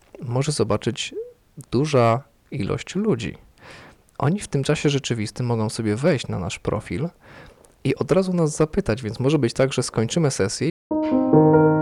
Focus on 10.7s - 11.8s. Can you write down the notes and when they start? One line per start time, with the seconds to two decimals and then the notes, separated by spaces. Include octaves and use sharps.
10.91 D#4
11.12 C4
11.33 D#3
11.53 A#4